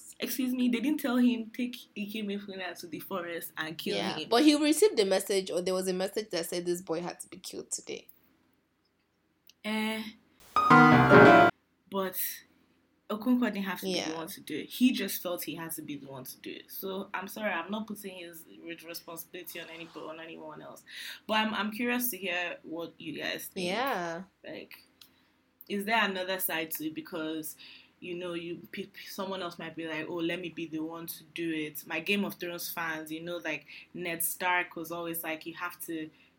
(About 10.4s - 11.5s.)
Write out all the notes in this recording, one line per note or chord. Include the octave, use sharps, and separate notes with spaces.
D#6
D#3 B3 C6 D#6 F6
C2
A1 A#2 F#3 G#3 D4 F6
F#3 E4 F4